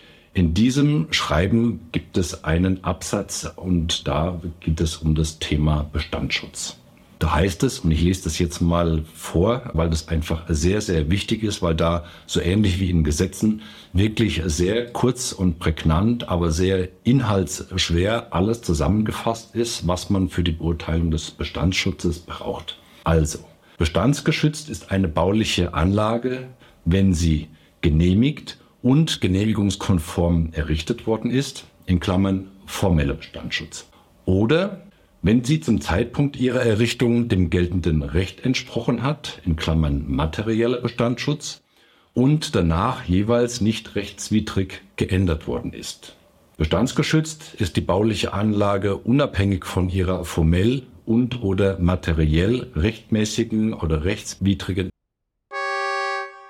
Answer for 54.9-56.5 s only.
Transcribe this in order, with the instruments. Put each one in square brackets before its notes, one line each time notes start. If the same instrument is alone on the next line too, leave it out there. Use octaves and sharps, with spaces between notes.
[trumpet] G4 [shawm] C#5